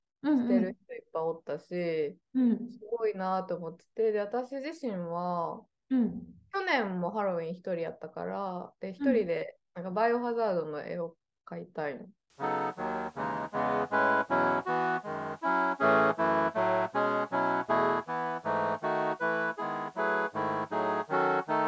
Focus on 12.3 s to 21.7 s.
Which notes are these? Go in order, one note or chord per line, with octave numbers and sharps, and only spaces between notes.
C#3 F#3 B3 D#4 A4
D#2 D#3 F#3
D#2 C#3 E3 G#3 D#4
E2 C#3 E3 G#3 B3
A2 G#3 C#4 E4 B4
E2 B2 F#3 C#4 E4
E3 B3 F#4
F#2 D#3 G#3
F#3 C#4 E4
A2 E3 A3 C#4 G#4
F#2 E3 A3 E4
A2 F#3 A3
B2 G#3 C#4 G#4
B2 F#3 C#4 E4
E2 B2 A3 E4 G#4
E3 B3 E4
G#2 E3 A3 D#4
D#3 A3 D#4 F#4
E3 A3 E4 B4
D#3 G#3 B3 E4 G#4
F#3 A3 E4 G#4 B4
G#2 D#3 A3 E4
A2 F#3 A3 D#4 G#4
D#3 F#3 C#4 F#4 A4
D#3 A3 D#4 A4